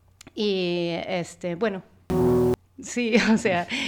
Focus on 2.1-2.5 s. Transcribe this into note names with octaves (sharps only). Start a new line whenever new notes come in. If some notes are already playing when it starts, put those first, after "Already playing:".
Already playing: E2 F#3
B2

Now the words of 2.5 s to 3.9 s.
Sí, o sea,